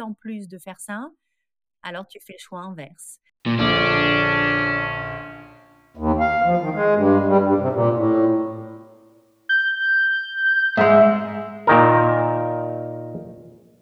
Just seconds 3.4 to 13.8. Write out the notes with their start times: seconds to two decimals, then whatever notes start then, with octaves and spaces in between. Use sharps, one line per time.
3.46 A#2
3.59 A#1 D3 C#4 D4
5.97 D#2
6.20 F5
6.45 F3
6.61 D#3
6.74 G#3
6.95 G2
7.28 G3
7.43 G2
7.59 C3
7.72 A#2
7.95 A2
9.49 G6
10.77 G#2 G#3 E5
11.67 A#2 D#3 A#4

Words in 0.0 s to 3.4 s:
en plus de faire ça, alors tu fais le choix inverse.